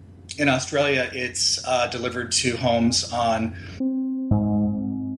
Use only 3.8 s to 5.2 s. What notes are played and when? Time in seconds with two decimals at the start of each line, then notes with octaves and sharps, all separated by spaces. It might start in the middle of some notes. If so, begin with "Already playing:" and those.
Already playing: C4
4.31 G#2